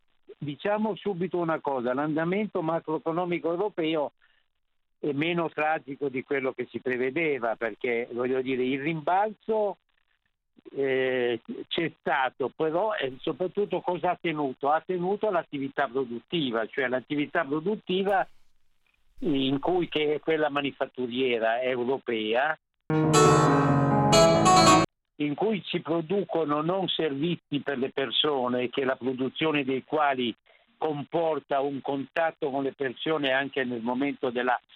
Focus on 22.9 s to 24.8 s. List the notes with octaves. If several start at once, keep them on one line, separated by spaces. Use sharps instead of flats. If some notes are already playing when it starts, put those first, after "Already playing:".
Already playing: D#3
F#1
F#4 A4
F#1
C#3
F#1
G#3
E3 E4 G#4
A1
F#4
A1 E4
D#4 F#4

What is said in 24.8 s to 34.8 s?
in cui si producono non servizi per le persone, che la produzione dei quali comporta un contatto con le persone anche nel momento della